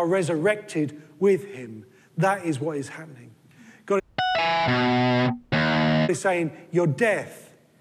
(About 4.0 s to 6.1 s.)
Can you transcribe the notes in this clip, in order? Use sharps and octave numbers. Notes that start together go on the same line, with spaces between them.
F#5
E5 G#5
B2
D#2